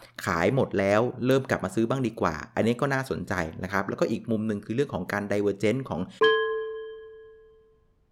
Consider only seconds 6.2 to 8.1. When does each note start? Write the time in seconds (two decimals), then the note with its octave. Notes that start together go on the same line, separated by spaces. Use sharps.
6.21 A4 C6 G#6 G7